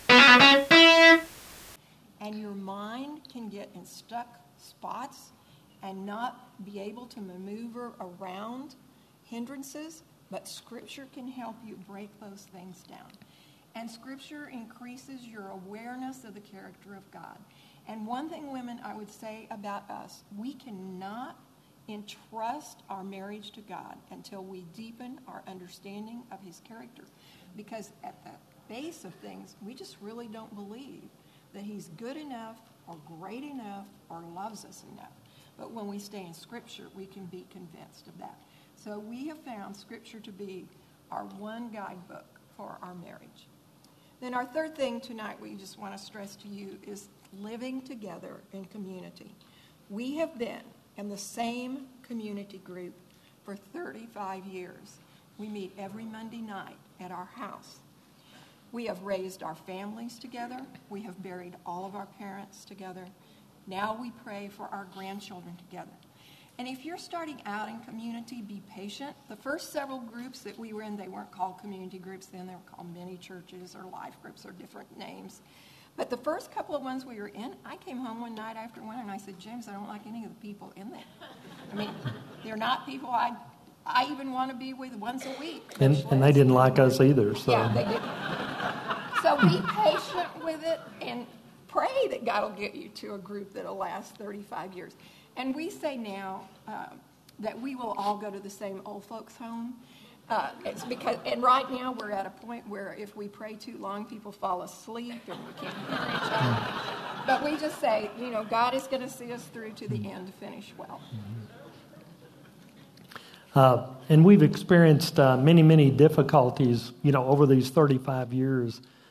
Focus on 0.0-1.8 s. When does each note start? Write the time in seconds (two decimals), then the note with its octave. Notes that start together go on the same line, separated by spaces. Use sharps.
0.10 B3
0.18 C#4
0.27 B3
0.41 C#4
0.72 E4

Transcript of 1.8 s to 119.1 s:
And your mind can get in stuck spots and not be able to maneuver around hindrances, but scripture can help you break those things down. And scripture increases your awareness of the character of God. And one thing, women, I would say about us, we cannot entrust our marriage to God until we deepen our understanding of his character because at the base of things, we just really don't believe that He's good enough or great enough or loves us enough. But when we stay in Scripture, we can be convinced of that. So we have found Scripture to be our one guidebook for our marriage. Then our third thing tonight we just want to stress to you is living together in community. We have been in the same community group for 35 years. We meet every Monday night at our house. We have raised our families together. We have buried all of our parents together. Now we pray for our grandchildren together. And if you're starting out in community, be patient. The first several groups that we were in, they weren't called community groups then, they were called mini churches or life groups or different names. But the first couple of ones we were in, I came home one night after one and I said, James, I don't like any of the people in there. I mean, they're not people I I even want to be with once a week. And, and they didn't like us either. So. Yeah, they didn't. So be patient with it and pray that God will get you to a group that'll last 35 years. And we say now, uh, that we will all go to the same old folks' home. Uh, it's because, and right now we're at a point where if we pray too long, people fall asleep and we can't hear each other. But we just say, you know, God is going to see us through to the end to finish well. Uh, and we've experienced uh, many, many difficulties, you know, over these 35 years,